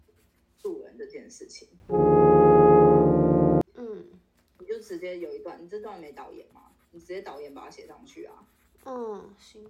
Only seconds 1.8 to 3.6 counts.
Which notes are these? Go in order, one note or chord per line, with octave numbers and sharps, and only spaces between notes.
D#2 D3 F3 G#4